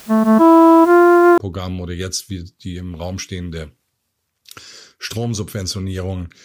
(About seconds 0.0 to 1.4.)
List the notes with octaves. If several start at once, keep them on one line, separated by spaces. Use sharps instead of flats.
A3
A3
E4
F4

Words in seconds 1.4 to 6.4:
Programm oder jetzt wie die im Raum stehende Stromsubventionierung.